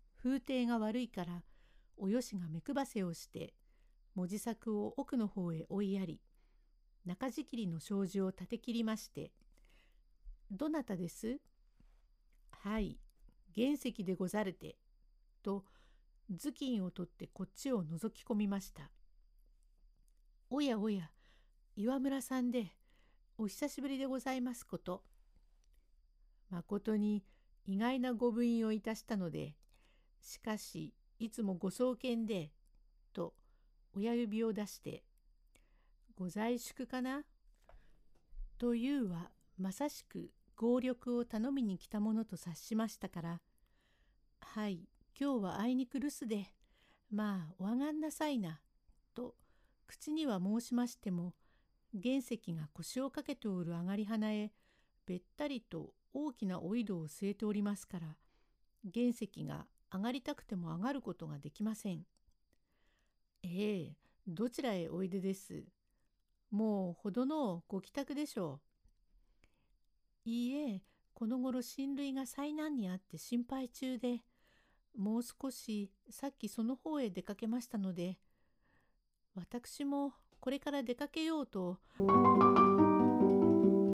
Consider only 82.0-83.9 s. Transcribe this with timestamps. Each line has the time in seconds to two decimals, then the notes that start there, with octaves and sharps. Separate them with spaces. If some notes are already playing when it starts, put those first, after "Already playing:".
Already playing: G3
82.09 C#6
82.14 B3
82.25 C6
82.35 G3
82.41 D6
82.56 G3 D6
82.78 D#4
82.99 B3
83.20 G3
83.42 E4
83.63 G3